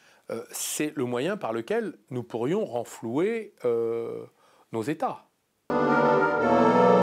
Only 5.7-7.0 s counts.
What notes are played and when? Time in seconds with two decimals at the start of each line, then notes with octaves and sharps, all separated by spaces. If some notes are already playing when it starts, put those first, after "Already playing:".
Already playing: D#2 D3 G3 B3 D4
5.88 A#4
6.02 A4
6.16 A#4
6.38 E2 B2 F#3 A#3 A4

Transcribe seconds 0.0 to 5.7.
Euh, c'est le moyen par lequel nous pourrions renflouer euh, nos États.